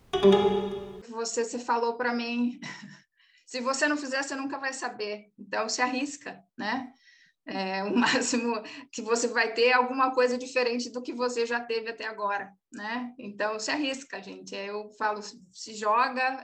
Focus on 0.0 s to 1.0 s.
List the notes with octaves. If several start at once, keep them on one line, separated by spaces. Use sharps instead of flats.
F#4
G3
G#4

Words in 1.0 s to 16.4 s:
com você, você falou para mim: se você não fizer, você nunca vai saber. Então se arrisca, né? É, o máximo que você vai ter é alguma coisa diferente do que você já teve até agora, né? Então, se arrisca, gente. Eu falo, se joga.